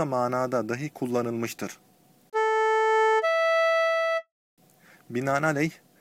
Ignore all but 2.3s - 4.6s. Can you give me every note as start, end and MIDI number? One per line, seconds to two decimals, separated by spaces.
2.34 3.19 69
3.23 4.17 76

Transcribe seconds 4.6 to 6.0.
Binaenaleyh,